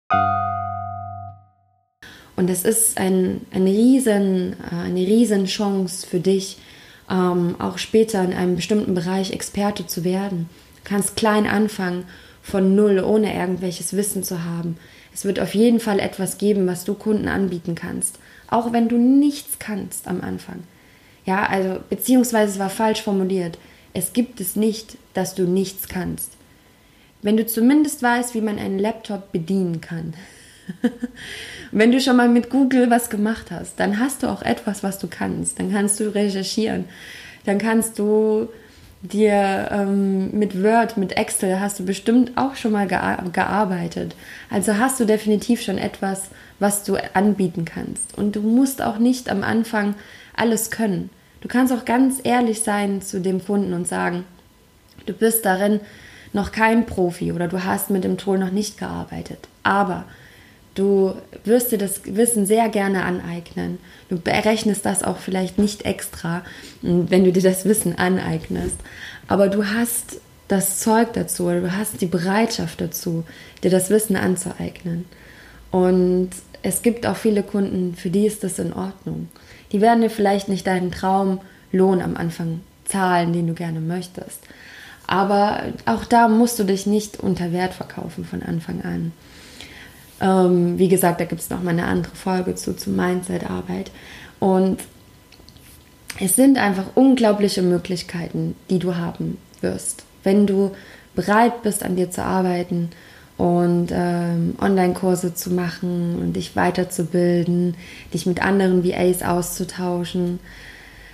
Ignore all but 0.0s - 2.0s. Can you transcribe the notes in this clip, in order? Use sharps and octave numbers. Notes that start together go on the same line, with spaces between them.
G2 F5 F#5 D#6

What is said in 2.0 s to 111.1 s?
Und es ist ein, ein riesen, äh, eine riesen Chance für dich, ähm, auch später in einem bestimmten Bereich Experte zu werden. Du kannst klein anfangen, von null, ohne irgendwelches Wissen zu haben. Es wird auf jeden Fall etwas geben, was du Kunden anbieten kannst. Auch wenn du nichts kannst am Anfang. Ja, also, beziehungsweise es war falsch formuliert. Es gibt es nicht, dass du nichts kannst. Wenn du zumindest weißt, wie man einen Laptop bedienen kann. wenn du schon mal mit Google was gemacht hast, dann hast du auch etwas, was du kannst. Dann kannst du recherchieren. Dann kannst du dir ähm, mit Word, mit Excel hast du bestimmt auch schon mal gearbeitet. Also hast du definitiv schon etwas, was du anbieten kannst. Und du musst auch nicht am Anfang alles können. Du kannst auch ganz ehrlich sein zu dem Kunden und sagen, du bist darin noch kein Profi oder du hast mit dem Tool noch nicht gearbeitet. Aber Du wirst dir das Wissen sehr gerne aneignen. Du berechnest das auch vielleicht nicht extra, wenn du dir das Wissen aneignest. Aber du hast das Zeug dazu, oder du hast die Bereitschaft dazu, dir das Wissen anzueignen. Und es gibt auch viele Kunden, für die ist das in Ordnung. Die werden dir vielleicht nicht deinen Traumlohn am Anfang zahlen, den du gerne möchtest. Aber auch da musst du dich nicht unter Wert verkaufen von Anfang an. Ähm, wie gesagt, da gibt es noch mal eine andere Folge zu, zu Mindset-Arbeit. Und es sind einfach unglaubliche Möglichkeiten, die du haben wirst, wenn du bereit bist, an dir zu arbeiten und ähm, Online-Kurse zu machen und dich weiterzubilden, dich mit anderen VAs auszutauschen.